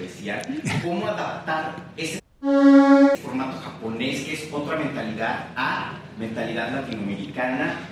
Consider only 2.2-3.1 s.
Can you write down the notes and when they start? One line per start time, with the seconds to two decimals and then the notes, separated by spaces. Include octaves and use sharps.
2.41 C#4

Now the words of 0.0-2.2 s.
decía. ¿Cómo adaptar ese